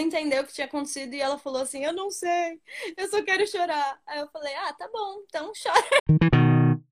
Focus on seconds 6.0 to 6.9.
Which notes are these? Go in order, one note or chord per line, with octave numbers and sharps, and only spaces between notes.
D#3
E3
B2 D#3